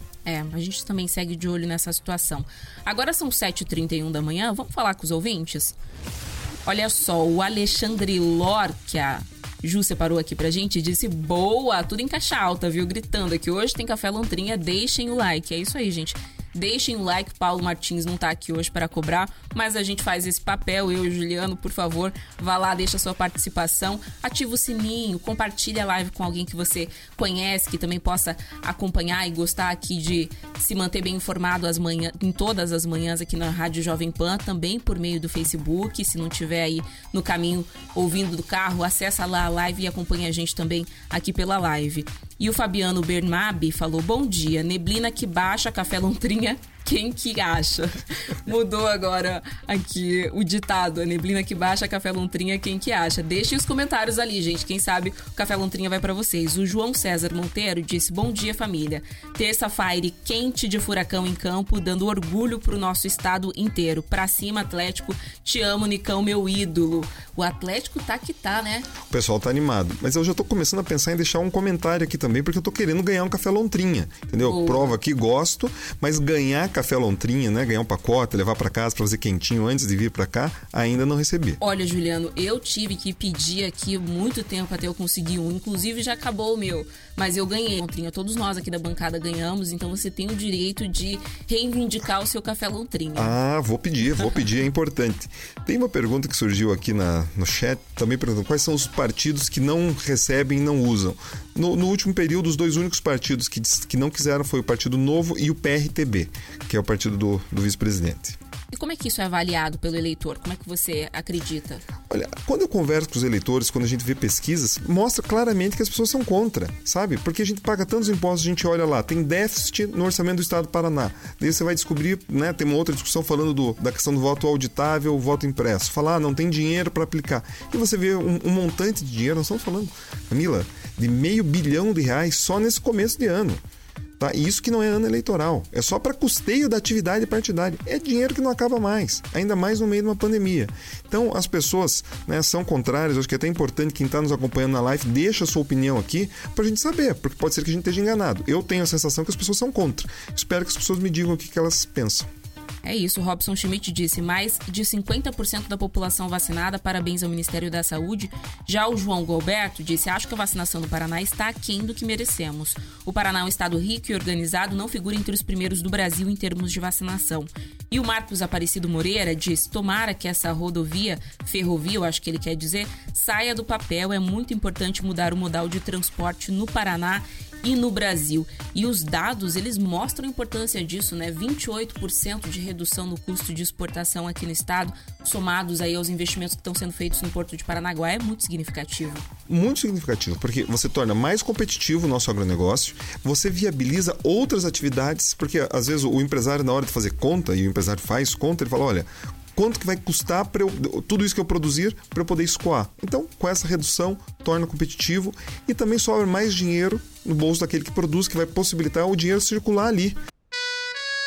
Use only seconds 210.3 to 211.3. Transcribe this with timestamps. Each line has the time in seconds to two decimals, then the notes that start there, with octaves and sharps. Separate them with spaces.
210.53 B4
210.94 C#5